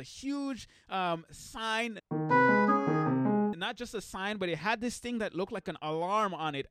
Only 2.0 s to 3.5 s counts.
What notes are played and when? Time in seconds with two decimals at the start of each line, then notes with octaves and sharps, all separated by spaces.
2.11 D#3
2.30 C3 B4
2.48 G#3
2.68 C#4 G#4
2.87 D#3
3.06 C3
3.25 G#3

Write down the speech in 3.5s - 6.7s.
not just a sign, but it had this thing that looked like an alarm on it,